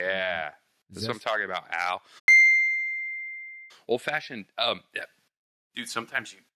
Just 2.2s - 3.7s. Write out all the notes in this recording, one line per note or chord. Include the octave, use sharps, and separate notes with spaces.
C7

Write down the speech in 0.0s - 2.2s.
yeah. that's what i'm talking about al.